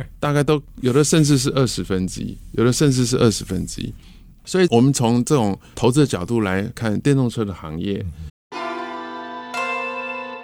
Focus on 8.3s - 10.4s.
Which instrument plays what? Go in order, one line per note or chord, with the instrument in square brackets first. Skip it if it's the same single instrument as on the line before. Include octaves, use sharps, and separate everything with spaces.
[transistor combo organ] B3 A4 [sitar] E4 F4 G4
[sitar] A#3 [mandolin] C5 F5 [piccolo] E7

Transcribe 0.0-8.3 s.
大概都有的甚至是二十分之一，有的甚至是二十分之一。所以，我们从这种投资的角度来看电动车的行业，